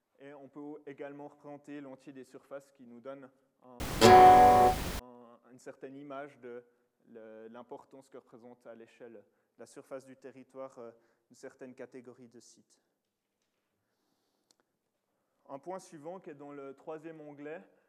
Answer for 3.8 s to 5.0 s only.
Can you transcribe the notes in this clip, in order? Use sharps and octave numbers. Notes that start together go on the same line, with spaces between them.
G2 B2 D3 D#3 F#3 G#3